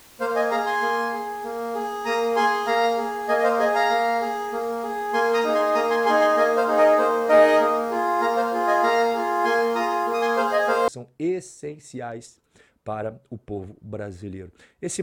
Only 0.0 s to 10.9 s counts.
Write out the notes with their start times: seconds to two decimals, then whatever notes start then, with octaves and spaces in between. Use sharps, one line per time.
0.20 A#3 C5 F5
0.36 D#5 G#5
0.51 G#4 F5 A#5
0.66 G#5 C6
0.82 A#3
1.13 G#4
1.43 A#3
1.75 G#4
2.05 A#3 A#5 D#6
2.36 G#4 G#5 C6
2.67 A#3 F5 A#5
2.98 G#4
3.28 A#3 D#5 G#5
3.39 D#5
3.44 C5 F5
3.59 G#4 D#5 G#5
3.75 F5 A#5
3.90 A#3
4.21 G#4
4.52 A#3
4.83 G#4
5.13 A#3 G#5 C6
5.34 A#5 D#6
5.44 D#4 G#4
5.54 G#5 C6
5.75 A#3 A#5 D#6
5.90 G#5 C6
6.06 G#4 G#5 C6
6.09 D#4
6.21 G#5 C6
6.37 A#3 D#5 G#5
6.57 C5 F5
6.67 D#4 G#4
6.77 A#4 D#5
6.98 A#3 C5
7.29 D#4 G#4 A#4 D#5
7.60 A#3
7.91 F4 G#4
8.21 A#3 F5 A#5
8.36 C5 F5
8.52 F4 G#4
8.67 D#5 G#5
8.83 A#3 F5 A#5
9.14 F4 G#4
9.44 A#3 G#5 C6
9.75 F4 A#5 D#6
9.80 G#4
10.06 A#3
10.13 D#6
10.21 G#5 C6
10.37 G#4 C5 F5
10.52 D#5 G#5
10.68 A#3 C5 F5